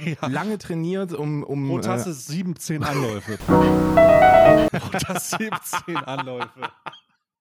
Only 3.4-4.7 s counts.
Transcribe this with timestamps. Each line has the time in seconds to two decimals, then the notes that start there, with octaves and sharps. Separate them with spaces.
3.48 F#2 D#3 F#3 B3 D#4
3.97 E5
4.09 D#5
4.22 F#5
4.34 E5
4.45 D#3 A3 D#5